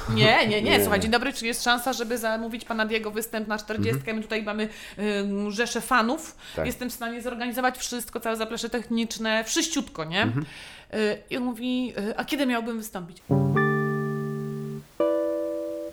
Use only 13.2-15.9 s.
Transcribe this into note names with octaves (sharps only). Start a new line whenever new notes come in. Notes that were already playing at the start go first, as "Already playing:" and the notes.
G2 C#3 G3
D3 A3 G4 D6 A6
E4 B4 D5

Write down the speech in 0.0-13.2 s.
Nie, nie, nie, słuchaj, dzień dobry, czy jest szansa, żeby zamówić pana Diego występ na 40? My tutaj mamy y, rzeszę fanów, Mhm. Tak. jestem w stanie zorganizować wszystko, całe zaplecze techniczne, wszyściutko, nie? Mhm. Y, I on mówi, y, a kiedy miałbym wystąpić?